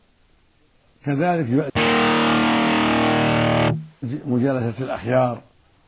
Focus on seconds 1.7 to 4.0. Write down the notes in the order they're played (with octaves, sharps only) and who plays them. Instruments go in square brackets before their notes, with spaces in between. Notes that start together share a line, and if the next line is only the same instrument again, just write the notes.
[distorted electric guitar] A#2 D#3